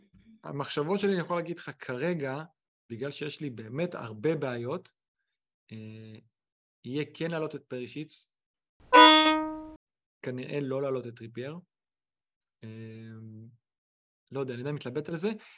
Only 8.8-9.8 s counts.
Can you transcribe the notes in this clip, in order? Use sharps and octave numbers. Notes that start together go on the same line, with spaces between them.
D#4 B4